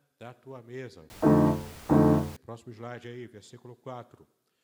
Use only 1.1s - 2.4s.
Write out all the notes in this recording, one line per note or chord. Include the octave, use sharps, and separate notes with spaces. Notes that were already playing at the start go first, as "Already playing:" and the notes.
F2 D3 A3 D#4
F2 D3 A3 D#4